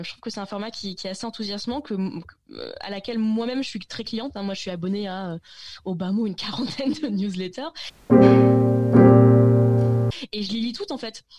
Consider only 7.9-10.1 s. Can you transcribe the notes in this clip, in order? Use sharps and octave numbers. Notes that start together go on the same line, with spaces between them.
A#2 G3 C4 G4
A#2 G3 C4 G4